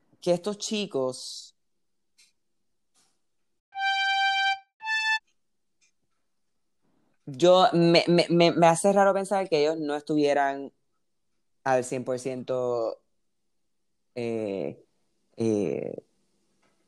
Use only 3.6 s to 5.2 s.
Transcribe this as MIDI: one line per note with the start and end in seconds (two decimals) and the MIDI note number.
3.74 4.52 79
4.82 5.16 81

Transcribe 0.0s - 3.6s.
que estos chicos,